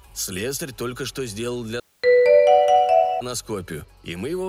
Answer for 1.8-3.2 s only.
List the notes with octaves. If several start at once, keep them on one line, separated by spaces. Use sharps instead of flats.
B4
D5
F#5
F#5
E5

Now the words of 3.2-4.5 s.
нас копию, и мы его